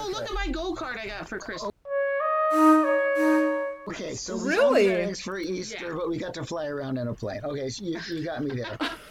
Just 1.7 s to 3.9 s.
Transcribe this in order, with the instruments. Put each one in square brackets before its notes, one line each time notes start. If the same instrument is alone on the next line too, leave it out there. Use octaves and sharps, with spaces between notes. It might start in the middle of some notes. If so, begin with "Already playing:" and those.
[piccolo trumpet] C#5
D#5
[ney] D#4
[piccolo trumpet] C#5
[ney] D#4